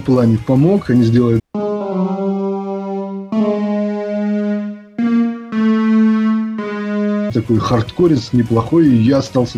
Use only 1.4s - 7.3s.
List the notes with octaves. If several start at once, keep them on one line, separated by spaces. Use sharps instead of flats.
G#3
G3
F#3
G3
A3
G#3
A#3
A3
G#3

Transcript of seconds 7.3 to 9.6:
такой хардкорец неплохой, и я остался